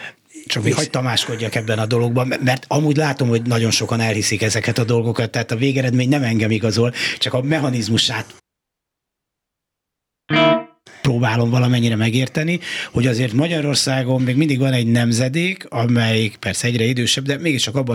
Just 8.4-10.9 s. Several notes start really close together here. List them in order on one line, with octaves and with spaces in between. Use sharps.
D#3 A#3 E4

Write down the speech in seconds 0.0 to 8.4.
Csak még hagyd tamáskodjak ebben a dologban, mert amúgy látom, hogy nagyon sokan elhiszik ezeket a dolgokat, tehát a végeredmény nem engem igazol, csak a mechanizmusát